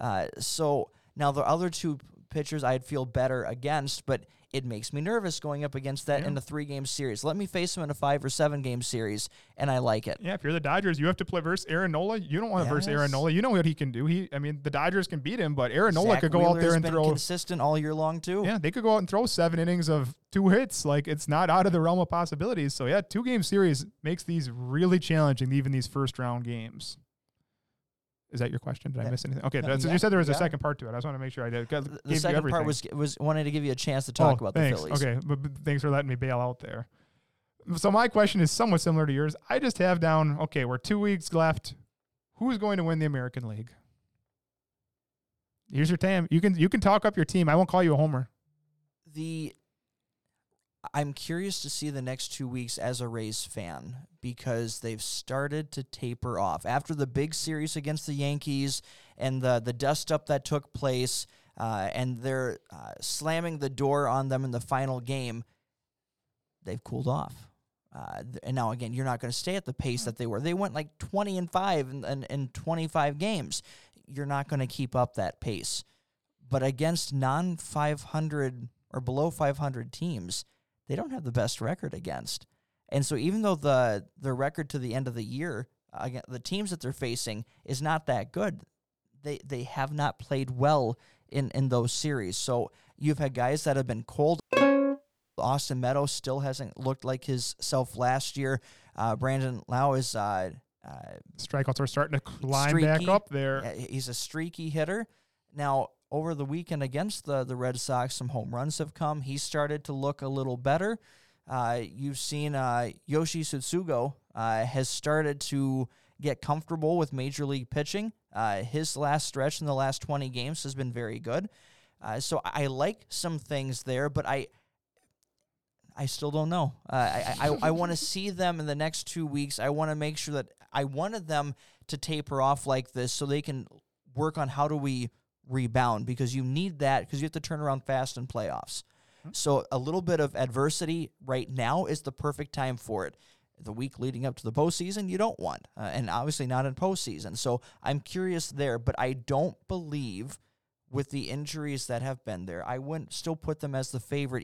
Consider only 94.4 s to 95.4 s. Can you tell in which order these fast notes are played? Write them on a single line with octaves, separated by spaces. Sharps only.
C5 C#5 C#4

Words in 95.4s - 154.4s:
Austin Meadows still hasn't looked like his self last year. Uh, Brandon Lowe is uh, uh, Strikeouts are starting to climb back up there. He's a streaky hitter. Now, over the weekend against the, the Red Sox, some home runs have come. He started to look a little better. Uh, you've seen uh, Yoshi Tsutsugo uh, has started to get comfortable with major league pitching. Uh, his last stretch in the last 20 games has been very good. Uh, so I I like some things there, but I I still don't know. Uh, I I, I want to see them in the next two weeks. I want to make sure that I wanted them to taper off like this so they can work on how do we rebound because you need that because you have to turn around fast in playoffs. So a little bit of adversity right now is the perfect time for it. The week leading up to the postseason, you don't want, uh, and obviously not in postseason. So I'm curious there, but I don't believe with the injuries that have been there, I wouldn't still put them as the favorite,